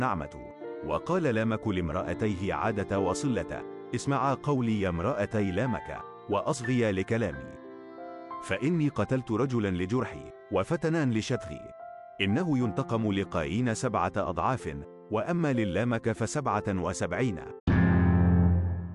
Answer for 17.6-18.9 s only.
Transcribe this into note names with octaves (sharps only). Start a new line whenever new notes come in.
F2 G#2 C3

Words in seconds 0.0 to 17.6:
نعمة. وقال لامك لامرأتيه عادة وصلة. اسمعا قولي يا امرأتي لامك وأصغيا لكلامي. فإني قتلت رجلا لجرحي وفتنان لشتغي. إنه ينتقم لقايين سبعة أضعاف وأما للامك فسبعة وسبعين.